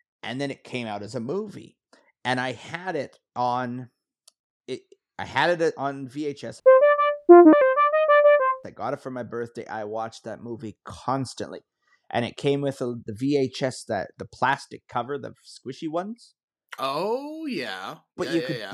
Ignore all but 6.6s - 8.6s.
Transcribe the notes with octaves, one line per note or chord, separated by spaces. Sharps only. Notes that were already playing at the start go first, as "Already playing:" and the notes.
C5
D5
D5
F4
D#4
D5
C5
D5
D#5
D5
D5
C5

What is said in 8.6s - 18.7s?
I got it for my birthday. I watched that movie constantly, and it came with a, the VHS that the plastic cover, the squishy ones. Oh yeah. But Yeah, you yeah, could yeah.